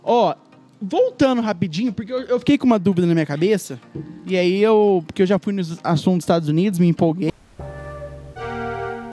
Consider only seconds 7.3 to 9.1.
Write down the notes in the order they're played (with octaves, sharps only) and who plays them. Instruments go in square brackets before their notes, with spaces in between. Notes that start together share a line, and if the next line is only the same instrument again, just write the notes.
[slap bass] C#2 C3 D#3 [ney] D5
[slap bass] D#1 [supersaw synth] A#3 G4 F#5 [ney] A#4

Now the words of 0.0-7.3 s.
Ó, voltando rapidinho, porque eu, eu fiquei com uma dúvida na minha cabeça. E aí eu. Porque eu já fui nos assuntos dos Estados Unidos, me empolguei.